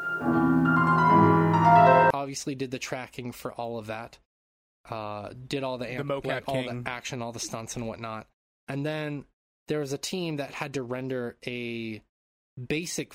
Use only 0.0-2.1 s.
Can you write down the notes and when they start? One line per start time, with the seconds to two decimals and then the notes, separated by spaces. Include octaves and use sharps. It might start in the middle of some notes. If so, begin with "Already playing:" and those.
Already playing: F6
0.21 E2 C3 E3
0.65 F6
0.76 C6
0.87 C6
0.98 B5
1.09 G#2 E3
1.53 A#5
1.65 F5
1.76 E5
1.86 C5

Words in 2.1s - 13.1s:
obviously did the tracking for all of that. Uh, did all the, amp- mocap like, all the action, all the stunts and whatnot, and then there was a team that had to render a basic